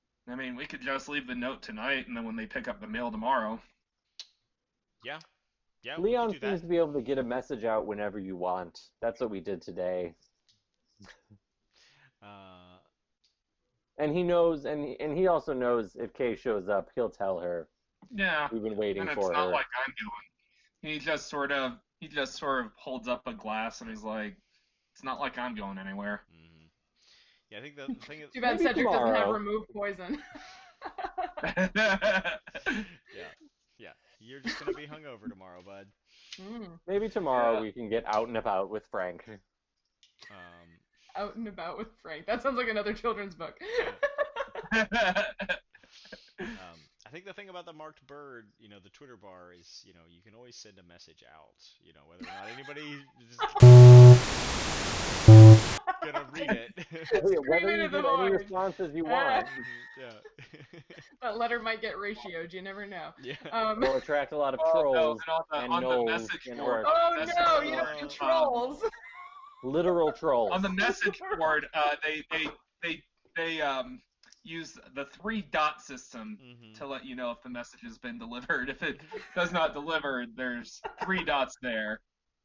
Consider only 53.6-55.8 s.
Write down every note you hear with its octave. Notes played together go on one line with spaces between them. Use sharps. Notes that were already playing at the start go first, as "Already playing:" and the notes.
B2
A2